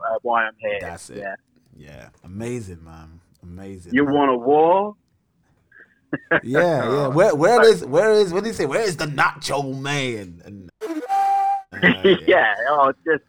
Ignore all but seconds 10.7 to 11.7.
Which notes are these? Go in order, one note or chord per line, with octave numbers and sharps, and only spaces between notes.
A4
E4
D#4
B4
G5